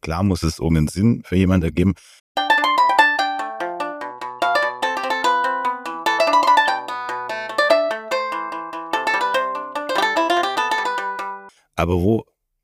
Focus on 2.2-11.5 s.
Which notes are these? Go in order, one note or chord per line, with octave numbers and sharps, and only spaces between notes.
D4 G5
A5
D4
C6
C3 B5
G5
D4 A5
D4 G5
A3
F3
D4
B2
B2
B2 F5
D5
B2
C4 A4
G4
C4
A4
F3 B4
C4
B3
E3
E3 A4
E5
D4
B5
C6
D4 B5
A5
B2 G5
B3
B2
A3
A3
D5
D4 E5
A3
A3 C5
E3
E3
E3
C3 A4
A4
G3
B4
C3 C5
D4
D4
C5
G3 G4
A4
C3 E4
F4
C3
G4
B3 A4
A4
G3
B4
G3
G3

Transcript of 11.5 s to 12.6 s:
Aber wo